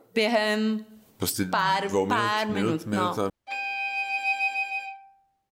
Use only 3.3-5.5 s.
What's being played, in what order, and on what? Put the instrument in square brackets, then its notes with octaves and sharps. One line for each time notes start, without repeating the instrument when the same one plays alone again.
[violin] G5 D#7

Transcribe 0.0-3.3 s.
Během prostě pár, dvou minut, pár minut, minut, minut, no.